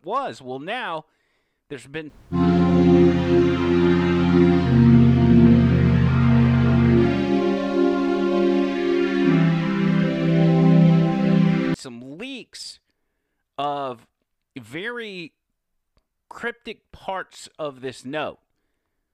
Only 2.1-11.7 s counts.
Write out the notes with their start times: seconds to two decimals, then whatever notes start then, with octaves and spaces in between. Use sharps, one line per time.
2.29 F2 C#3 F3 C4 F4
4.61 E2 C3 F3 A#3
6.90 G3 C#4 F4
9.20 E3 G3 C4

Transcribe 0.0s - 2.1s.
was. Well, now there's been